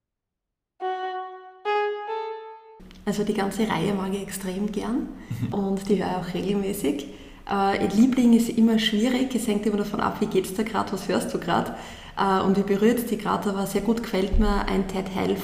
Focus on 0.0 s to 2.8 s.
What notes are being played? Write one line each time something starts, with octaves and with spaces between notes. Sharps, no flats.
F#4
G#4
A4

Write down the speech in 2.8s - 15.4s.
also die ganze Reihe mag ich extrem gern mhm. und die höre ich auch regelmäßig. Äh, Liebling ist immer schwierig, es hängt immer davon ab, wie geht es dir gerade, was hörst du gerade. Äh, und wie berührt es dich gerade, aber sehr gut gefällt mir ein TED Health,